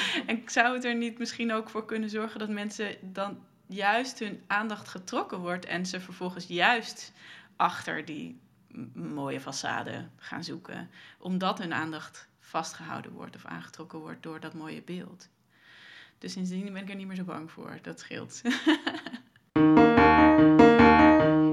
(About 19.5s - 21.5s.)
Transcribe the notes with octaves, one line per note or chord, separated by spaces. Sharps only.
D#3
A#3
D#2
D#4
D#3
A#3
D#2
D#4
D#3